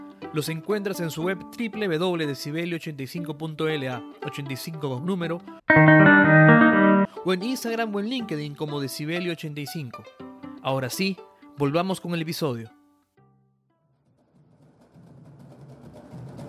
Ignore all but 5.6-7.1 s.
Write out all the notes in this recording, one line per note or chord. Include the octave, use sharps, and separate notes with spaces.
D#4
D#3
D#4
G3
D4
D#3 D#4
A#3
D#4
G3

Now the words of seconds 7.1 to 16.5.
o en Instagram o en LinkedIn como Decibelio85. Ahora sí, volvamos con el episodio.